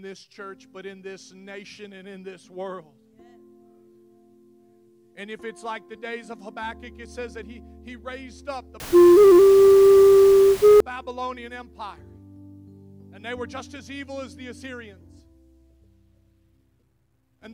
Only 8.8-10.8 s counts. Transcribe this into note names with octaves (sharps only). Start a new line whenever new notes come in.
F4
G#4
G4
F4
G4
G#4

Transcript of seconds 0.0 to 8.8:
this church, but in this nation and in this world. And if it's like the days of Habakkuk, it says that he, he raised up the